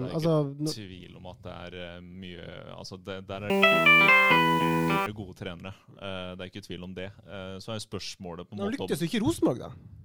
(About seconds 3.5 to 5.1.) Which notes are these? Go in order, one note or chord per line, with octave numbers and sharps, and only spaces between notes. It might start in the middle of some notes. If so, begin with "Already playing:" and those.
Already playing: G3
E5
E2
D5
G3
C5
E2 B4
E2
G3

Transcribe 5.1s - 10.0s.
det gode trenere. Eh, Det er ikke tvil om det. Eh, Så er spørsmålet på en måte lyktes jo ikke Rosenborg, da.